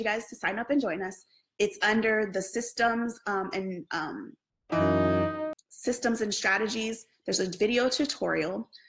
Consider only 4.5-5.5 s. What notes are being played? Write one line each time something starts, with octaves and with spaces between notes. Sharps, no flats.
F#2 E3 D#4